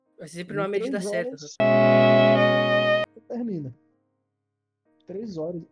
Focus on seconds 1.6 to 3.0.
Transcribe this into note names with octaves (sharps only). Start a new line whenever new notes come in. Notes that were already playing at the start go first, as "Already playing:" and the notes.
Already playing: B2 G#3 C#4 E5
D#5